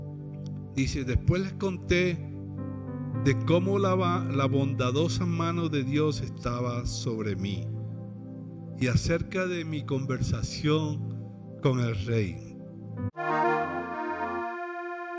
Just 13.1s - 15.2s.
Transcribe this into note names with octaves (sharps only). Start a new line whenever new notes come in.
D#3 F4
A#3 D#4
D#3 F4
F2
A#3
D#4
F2
A#3